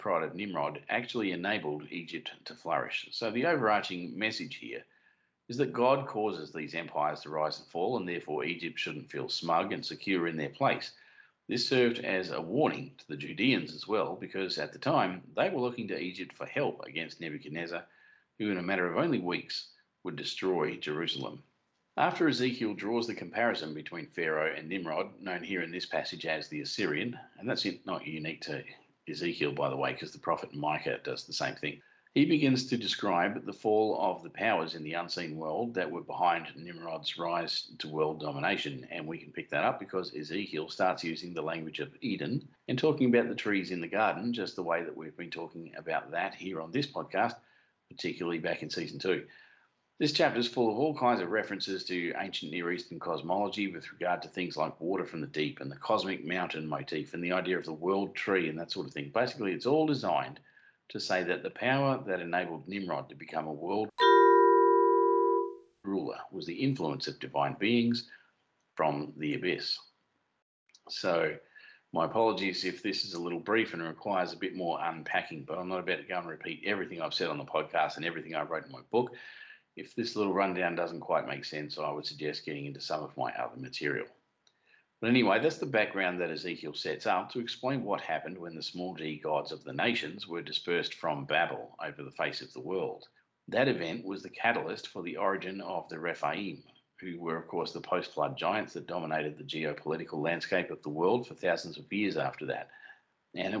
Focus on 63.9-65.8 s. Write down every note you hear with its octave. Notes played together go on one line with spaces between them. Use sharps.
F4 G4 A#4 B5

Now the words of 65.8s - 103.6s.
ruler was the influence of divine beings from the abyss. So, my apologies if this is a little brief and requires a bit more unpacking, but I'm not about to go and repeat everything I've said on the podcast and everything I wrote in my book. If this little rundown doesn't quite make sense, I would suggest getting into some of my other material. But anyway, that's the background that Ezekiel sets up to explain what happened when the small g gods of the nations were dispersed from Babel over the face of the world. That event was the catalyst for the origin of the Rephaim, who were, of course, the post flood giants that dominated the geopolitical landscape of the world for thousands of years after that. And it